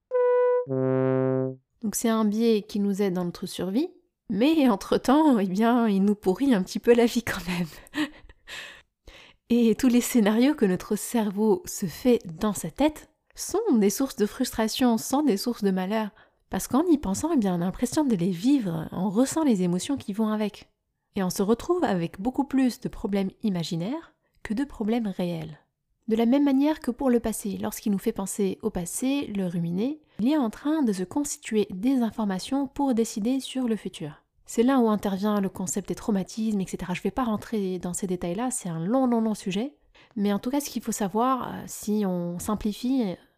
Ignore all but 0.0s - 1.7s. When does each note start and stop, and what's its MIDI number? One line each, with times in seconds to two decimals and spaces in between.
0.13 0.59 71
0.69 1.49 48